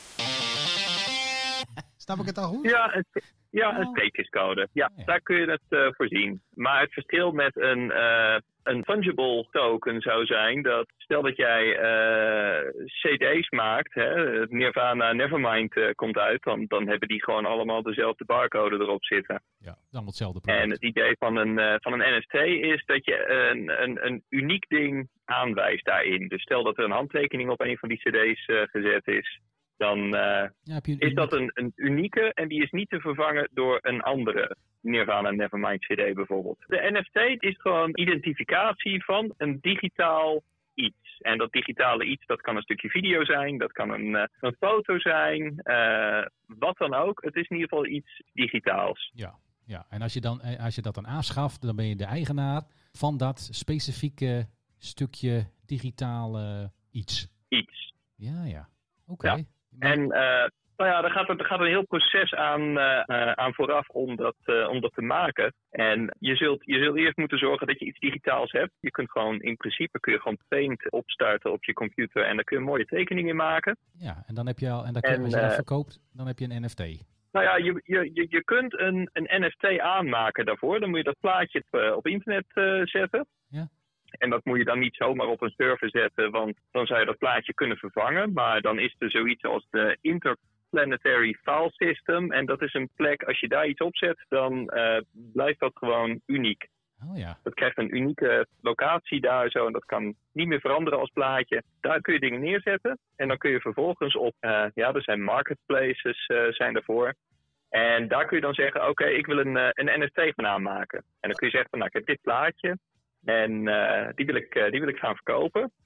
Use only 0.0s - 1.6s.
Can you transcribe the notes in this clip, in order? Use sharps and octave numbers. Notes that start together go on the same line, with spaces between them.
A#2
C3
A#2
D3
F3
G3
F3
G3
C4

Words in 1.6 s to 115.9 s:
Snap ik het al goed? Ja, een, ja, een Oh. streepjescode. Ja, Ja. daar kun je het eh, voor zien. Maar het verschil met een, eh, een fungible token zou zijn dat stel dat jij eh, CD's maakt, hè, het Nirvana Nevermind komt uit, dan, dan hebben die gewoon allemaal dezelfde barcode erop zitten. Ja, dan hetzelfde En het idee van een, eh, van een NFT is dat je een, een, een uniek ding aanwijst daarin. Dus stel dat er een handtekening op een van die CD's eh, gezet is, dan. eh, Ja, is dat een, een unieke en die is niet te vervangen door een andere Nirvana Nevermind CD bijvoorbeeld. De NFT is gewoon identificatie van een digitaal iets. En dat digitale iets, dat kan een stukje video zijn, dat kan een, eh, een foto zijn, wat dan ook. Het is in ieder geval iets digitaals. Ja, ja. en als je, dan, als je dat dan aanschaft, dan ben je de eigenaar van dat specifieke stukje digitale iets. Iets. Ja, ja. Oké. Ja. En eh, Nou ja, er gaat, er gaat een heel proces aan, uh, aan vooraf om dat, uh, om dat te maken. En je zult, je zult eerst moeten zorgen dat je iets digitaals hebt. Je kunt gewoon, in principe kun je gewoon Paint opstarten op je computer en daar kun je mooie tekeningen in maken. Ja, en dan heb je al, en dan kun je, als je dat verkoopt, dan heb je een NFT. Nou ja, je, je, je, je kunt een, een NFT aanmaken daarvoor. Dan moet je dat plaatje op, op internet zetten. En dat moet je dan niet zomaar op een server zetten, want dan zou je dat plaatje kunnen vervangen. Maar dan is er zoiets als de Interplanetary File System. En dat is een plek, als je daar iets op zet, dan uh, blijft dat gewoon uniek. Oh ja. Dat krijgt een unieke locatie daar zo en dat kan niet meer veranderen als plaatje. Daar kun je dingen neerzetten en dan kun je vervolgens op, uh, ja, er zijn marketplaces uh, zijn ervoor. En daar kun je dan zeggen, oké, okay, ik wil een, een NFT gaan aanmaken. En dan kun je zeggen, van, nou, ik heb dit plaatje. En uh, die, wil ik, uh, die wil ik gaan verkopen.